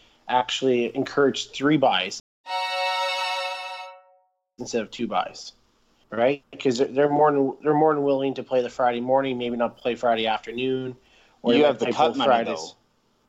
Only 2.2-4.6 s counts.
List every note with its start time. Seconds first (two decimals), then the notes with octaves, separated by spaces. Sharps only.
2.50 C#5 F#5 A#5 E6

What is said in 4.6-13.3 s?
instead of two buys, right? Because they're- more than they're more than willing to play the Friday morning, maybe not play Friday afternoon. Or You have the cut money, Fridays.